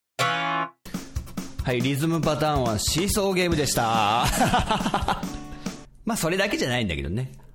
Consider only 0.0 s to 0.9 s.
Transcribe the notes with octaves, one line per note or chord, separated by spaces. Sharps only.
E3 C#4 F4